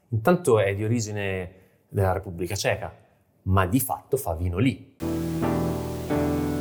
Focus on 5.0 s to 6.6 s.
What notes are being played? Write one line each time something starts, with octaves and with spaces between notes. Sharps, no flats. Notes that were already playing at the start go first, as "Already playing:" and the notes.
Already playing: E2 B2 E3 A3 D4 G4
E2 B2 A3 D4 G4
E2 B2 D3 A3 D4 G4